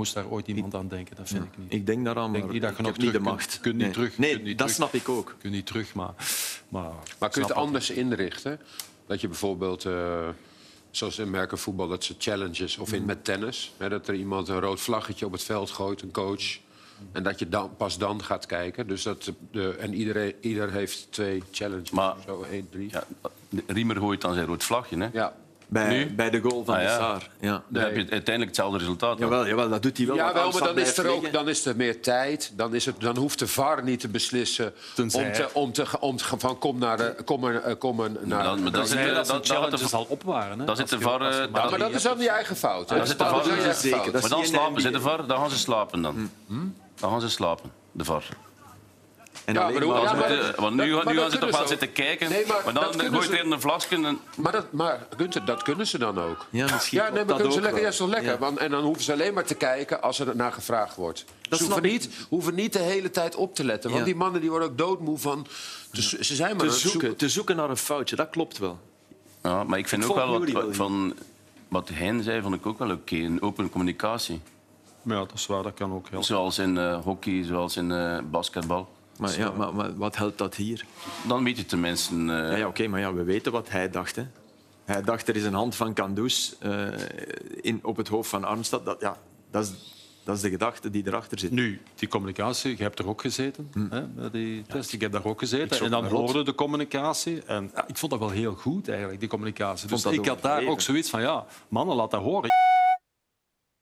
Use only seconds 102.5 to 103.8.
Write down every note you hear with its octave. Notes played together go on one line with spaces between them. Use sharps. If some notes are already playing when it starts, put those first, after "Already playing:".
Already playing: F#5